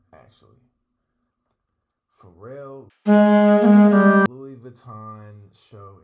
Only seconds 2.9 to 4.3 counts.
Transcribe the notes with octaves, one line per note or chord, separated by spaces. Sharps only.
G#3
A#3
G#3
G#3
G3